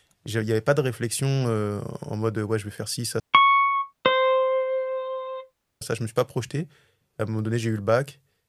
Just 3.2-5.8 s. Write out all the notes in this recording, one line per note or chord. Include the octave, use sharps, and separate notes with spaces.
C#6
C5